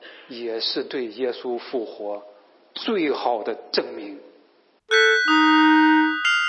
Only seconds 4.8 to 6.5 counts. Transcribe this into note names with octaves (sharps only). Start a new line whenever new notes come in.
A4 F#6 G6 B6
D#4 D#6
F6 C7 F7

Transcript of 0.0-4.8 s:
也是对耶稣复活最好的证明。